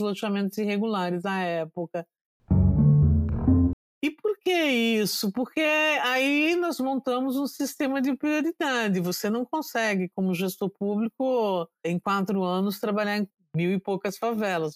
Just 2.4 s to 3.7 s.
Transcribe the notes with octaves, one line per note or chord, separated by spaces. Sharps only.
D#1 C#2 F#2
D3 A3
E2
D#1
F2 C4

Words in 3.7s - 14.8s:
E por que isso? Porque aí nós montamos um sistema de prioridade. Você não consegue, como gestor público, em quatro anos, trabalhar em mil e poucas favelas.